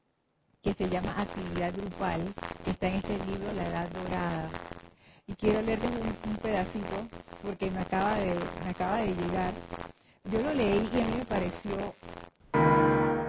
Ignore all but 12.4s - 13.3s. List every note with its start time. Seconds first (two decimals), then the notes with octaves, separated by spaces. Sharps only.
12.54 C#2 D#3 A#3 D#4 B5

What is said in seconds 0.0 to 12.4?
que se llama Actividad Grupal, que está en este libro, La Edad Dorada. Y quiero leerles un, pedacito porque me acaba, de, me acaba de llegar. Yo lo leí y a mí me pareció